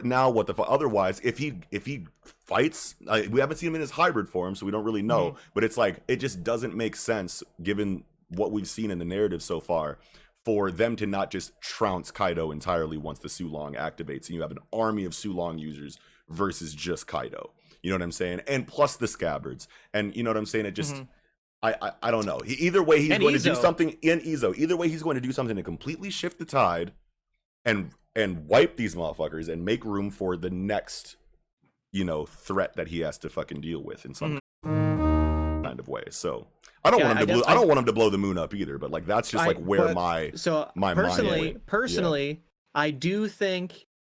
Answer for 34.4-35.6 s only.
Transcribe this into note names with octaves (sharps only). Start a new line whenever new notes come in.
A2 D#3
D#2 D#4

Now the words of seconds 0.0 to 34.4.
Now what the? fu- Otherwise, if he if he fights, uh, we haven't seen him in his hybrid form, so we don't really know. But it's like it just doesn't make sense given what we've seen in the narrative so far. For them to not just trounce Kaido entirely once the Sulong activates, and you have an army of Sulong users versus just Kaido. You know what I'm saying? And plus the scabbards. And you know what I'm saying? It just mm-hmm. I, I I don't know. He, either way, he's And going to do something in Ezo. Either way, he's going to do something to completely shift the tide and and wipe these motherfuckers and make room for the next, you know, threat that he has to fucking deal with in some Mhm.